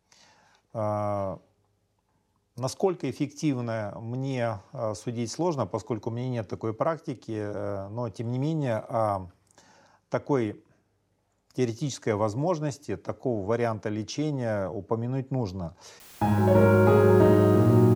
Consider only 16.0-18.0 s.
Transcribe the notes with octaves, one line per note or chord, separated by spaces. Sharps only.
G#2 G#5
F#3
C#5
G#2 A#4
F#3
G#2 G#4
F#3
G#2 D#4
F#3
A#2
F#3